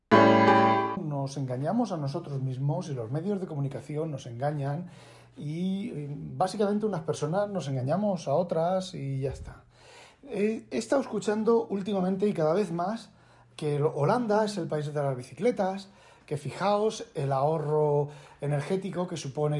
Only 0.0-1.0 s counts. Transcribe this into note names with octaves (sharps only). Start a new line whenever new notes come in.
A2 G3 C#4
G4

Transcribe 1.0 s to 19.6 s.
nos engañamos a nosotros mismos y los medios de comunicación nos engañan y básicamente unas personas nos engañamos a otras y ya está. he estado escuchando últimamente y cada vez más que Holanda es el país de las bicicletas, que fijaos el ahorro energético que supone